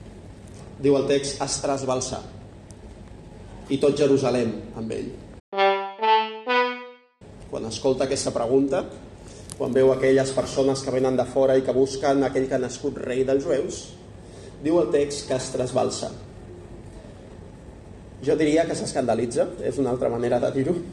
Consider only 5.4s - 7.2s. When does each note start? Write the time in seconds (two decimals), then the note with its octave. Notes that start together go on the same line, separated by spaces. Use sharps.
5.54 G3
6.01 A3
6.47 B3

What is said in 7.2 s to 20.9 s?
Quan escolta aquesta pregunta, quan veu aquelles persones que venen de fora i que busquen aquell que ha nascut rei dels jueus, diu el text que es trasbalsa. Jo diria que s'escandalitza, és una altra manera de dir-ho,